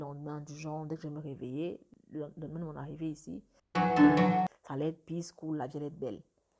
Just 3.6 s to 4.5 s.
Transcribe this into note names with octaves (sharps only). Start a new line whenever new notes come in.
E3 F#3
D3 A4
E3
F#3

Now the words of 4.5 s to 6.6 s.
ça allait être peace, cool, la vie allait être belle.